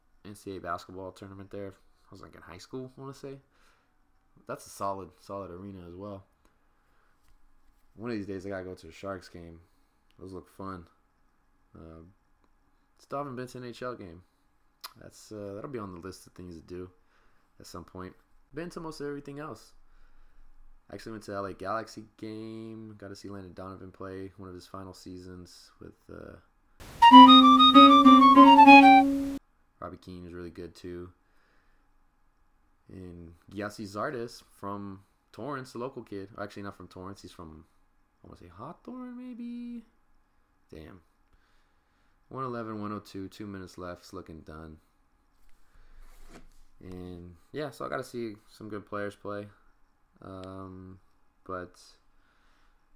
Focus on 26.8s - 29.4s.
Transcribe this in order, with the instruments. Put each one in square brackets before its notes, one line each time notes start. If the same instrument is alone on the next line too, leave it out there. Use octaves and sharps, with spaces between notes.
[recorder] A#5
[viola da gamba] C4 [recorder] B5
[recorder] D#6
D6
D#6
[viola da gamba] C#4 [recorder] D#6
[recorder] D6
[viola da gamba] C4 [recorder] D6
[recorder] C#6
[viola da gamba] C#4 [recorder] C6
[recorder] A#5
A5
[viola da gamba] C#4 [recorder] G#5
[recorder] G5